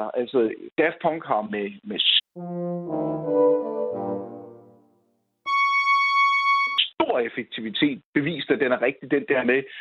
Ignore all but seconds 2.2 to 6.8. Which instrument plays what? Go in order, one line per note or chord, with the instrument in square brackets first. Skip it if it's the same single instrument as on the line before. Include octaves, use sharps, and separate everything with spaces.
[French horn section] F3
D2 D#3 E4
D3 B4
A3 B4 D5
G2 A#2
[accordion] C#6